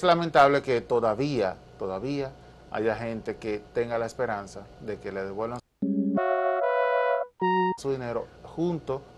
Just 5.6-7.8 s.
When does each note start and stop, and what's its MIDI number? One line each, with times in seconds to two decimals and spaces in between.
5.82 6.17 55
5.82 6.17 56
5.82 6.17 61
6.17 6.62 66
6.17 7.23 73
6.17 7.23 76
6.17 7.23 77
6.62 7.25 71
7.42 7.72 54
7.42 7.72 66
7.42 7.73 82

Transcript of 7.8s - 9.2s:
su dinero junto